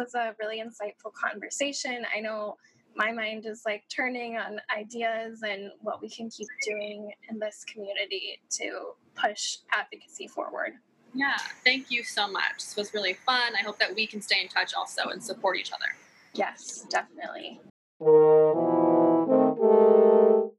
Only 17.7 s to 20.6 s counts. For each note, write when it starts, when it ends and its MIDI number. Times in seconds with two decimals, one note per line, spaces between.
18.02 18.51 51
18.02 18.51 70
18.53 19.21 47
18.53 19.21 52
18.53 19.21 53
18.53 19.21 64
19.27 19.48 51
19.27 19.48 57
19.27 19.48 60
19.59 20.43 56
19.59 20.43 57
19.59 20.43 67
19.59 20.43 69
19.59 20.43 70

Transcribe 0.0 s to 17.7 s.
was a really insightful conversation. I know my mind is like turning on ideas and what we can keep doing in this community to push advocacy forward. Yeah, thank you so much. This was really fun. I hope that we can stay in touch also and support each other. Yes, definitely.